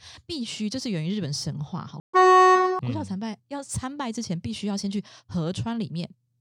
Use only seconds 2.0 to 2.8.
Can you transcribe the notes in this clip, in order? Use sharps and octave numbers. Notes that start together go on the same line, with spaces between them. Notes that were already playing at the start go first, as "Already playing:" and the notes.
F#4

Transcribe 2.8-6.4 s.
古早嗯参拜、要参拜之前，必须要先去河川里面